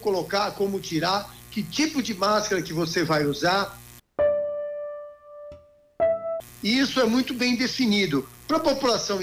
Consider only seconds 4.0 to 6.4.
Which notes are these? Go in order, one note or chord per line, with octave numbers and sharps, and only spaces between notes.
D5
E5